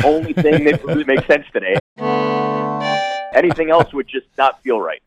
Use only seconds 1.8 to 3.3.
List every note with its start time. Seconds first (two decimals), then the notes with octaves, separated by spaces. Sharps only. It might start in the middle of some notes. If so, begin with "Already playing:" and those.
1.99 D3 A3 B3
2.81 D5 G5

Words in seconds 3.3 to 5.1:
Anything else would just not feel right.